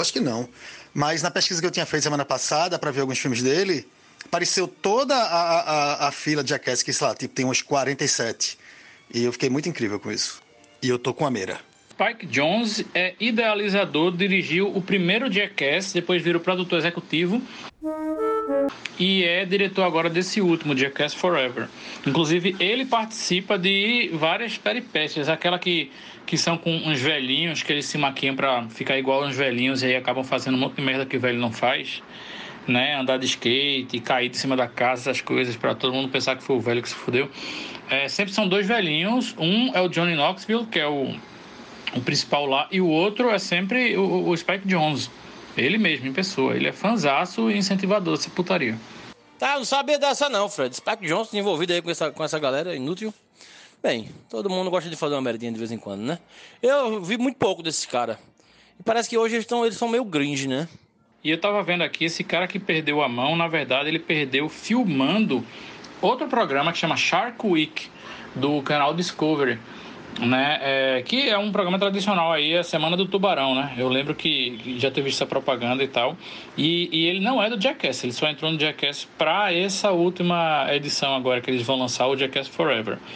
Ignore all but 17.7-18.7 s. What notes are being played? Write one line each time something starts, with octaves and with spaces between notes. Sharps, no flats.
D#4
A4
C#4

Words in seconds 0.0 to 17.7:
acho que não. Mas na pesquisa que eu tinha feito semana passada para ver alguns filmes dele, apareceu toda a, a, a fila de Jackass, que sei lá, tipo, tem uns 47. E eu fiquei muito incrível com isso. E eu tô com a meira. Spike Jones é idealizador, dirigiu o primeiro Jackass, depois virou produtor executivo